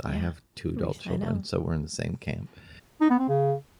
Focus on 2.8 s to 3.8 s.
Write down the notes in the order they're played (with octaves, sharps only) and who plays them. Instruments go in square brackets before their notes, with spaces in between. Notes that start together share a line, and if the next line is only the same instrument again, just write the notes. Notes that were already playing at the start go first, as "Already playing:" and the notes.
[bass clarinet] D#4
B3
C4
C#3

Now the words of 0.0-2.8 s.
I have two adult children, so we're in the same camp.